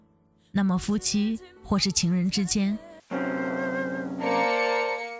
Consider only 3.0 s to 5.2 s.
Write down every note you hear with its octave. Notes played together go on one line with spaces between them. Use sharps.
F#2 C3 C#4 C5
A#3 C5 D5 A5 A#5 C#7